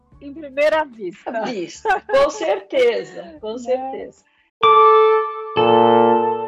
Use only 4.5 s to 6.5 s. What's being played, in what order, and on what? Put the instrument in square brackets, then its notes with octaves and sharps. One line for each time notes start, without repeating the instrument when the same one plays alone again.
[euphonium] A4 [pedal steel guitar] D6
[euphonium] A#2 [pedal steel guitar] A4